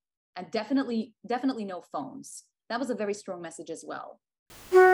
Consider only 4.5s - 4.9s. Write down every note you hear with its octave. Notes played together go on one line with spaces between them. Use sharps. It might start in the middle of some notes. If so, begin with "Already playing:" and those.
F#4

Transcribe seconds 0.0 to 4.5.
and definitely definitely no phones. That was a very strong message as well.